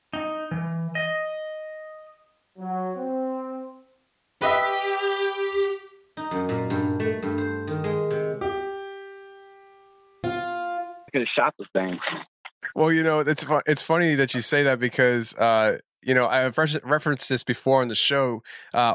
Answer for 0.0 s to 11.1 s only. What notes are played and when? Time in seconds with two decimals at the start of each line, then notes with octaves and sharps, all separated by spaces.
0.13 D#4
0.51 E3
0.95 D#5
2.58 F#3
2.96 C4
4.42 G4 B4 D#5 E5
6.17 D#4
6.31 F#2
6.49 A#2
6.70 G2
7.00 A3
7.22 G2
7.38 C5
7.67 D#3
7.84 G#3
8.10 C3
8.41 G4
10.24 F4 F5